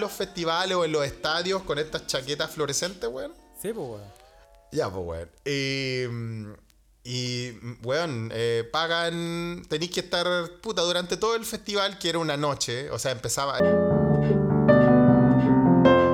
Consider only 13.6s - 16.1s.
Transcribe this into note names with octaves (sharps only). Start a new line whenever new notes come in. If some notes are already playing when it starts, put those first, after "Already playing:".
Already playing: F2 G#3 D5
G#3
D2
D3
G3
D2
B2 D5
B3
C2
C3
C3
F3
F2 C5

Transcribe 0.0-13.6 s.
los festivales o en los estadios con estas chaquetas fluorescentes, weón. Sí, pues, weón. Ya, pues, weón. Y, y weón, eh, pagan. Tenéis que estar, puta, durante todo el festival, que era una noche. O sea, empezaba,